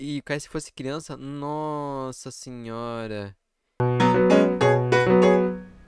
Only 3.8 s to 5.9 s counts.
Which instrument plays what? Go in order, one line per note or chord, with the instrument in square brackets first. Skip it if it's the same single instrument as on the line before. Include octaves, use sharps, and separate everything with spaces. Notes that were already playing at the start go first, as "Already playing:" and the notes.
Already playing: [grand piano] B2
[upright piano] F#3 B3
[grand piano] F#3 B3
[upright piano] G#3 C#4
[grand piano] B2 [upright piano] G#4 C#5
[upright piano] F#4 B4
[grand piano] F#3 B3
[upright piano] G#4 C#5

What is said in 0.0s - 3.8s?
E cara, se fosse criança? Nossa senhora.